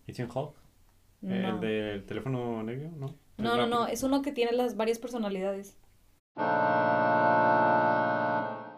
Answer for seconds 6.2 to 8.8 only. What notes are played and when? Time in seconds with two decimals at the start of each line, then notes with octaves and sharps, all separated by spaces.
6.38 A#2 C#3 F3 A3 D4 D#4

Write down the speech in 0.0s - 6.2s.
Ethan Hawke, No, el del teléfono negro, ¿no? no, no, no, es uno que tiene las varias personalidades.